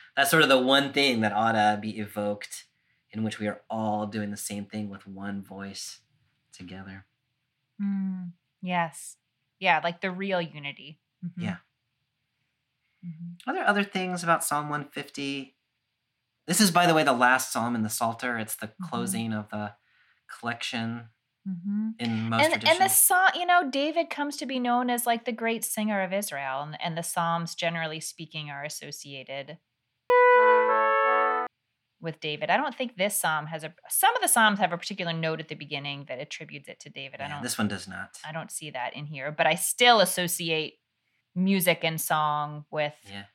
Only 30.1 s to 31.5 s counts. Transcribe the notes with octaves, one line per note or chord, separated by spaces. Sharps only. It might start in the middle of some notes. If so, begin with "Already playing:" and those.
Already playing: B4
A3 E4
A4 C#5
B3 E4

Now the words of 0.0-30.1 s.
that's sort of the one thing that ought to be evoked, in which we are all doing the same thing with one voice together. Mm, yes. Yeah, like the real unity. Mhm. Yeah. Mhm. Are there other things about Psalm 150? This is, by the way, the last psalm in the Psalter. It's the Mhm. closing of the collection. Mm-hmm. in most And, and the song, you know, David comes to be known as like the great singer of Israel, and, and the Psalms, generally speaking, are associated